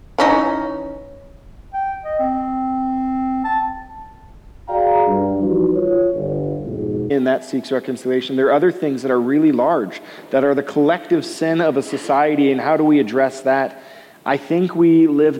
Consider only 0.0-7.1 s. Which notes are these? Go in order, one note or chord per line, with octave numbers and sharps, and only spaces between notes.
E3 C#4 D#4
G5
D#5
C4
A5
F#4 G#4 D5 F5 G5 A#5
G2
E3 F3 G3 D#4 F#4 B4
F4 C#5
G1
F2 G#2 B2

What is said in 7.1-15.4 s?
and that seeks reconciliation. There are other things that are really large that are the collective sin of a society, and how do we address that? I think we live